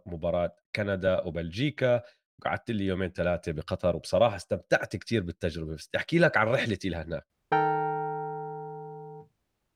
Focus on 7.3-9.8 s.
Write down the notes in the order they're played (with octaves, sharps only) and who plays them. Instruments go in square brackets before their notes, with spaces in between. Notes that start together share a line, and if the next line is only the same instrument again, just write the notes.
[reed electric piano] D#3 A4 G5 A#5 F6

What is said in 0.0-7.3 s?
مباراة كندا وبلجيكا قعدت لي يومين ثلاثة بقطر وبصراحة استمتعت كتير بالتجربة بس أحكي لك عن رحلتي لهناك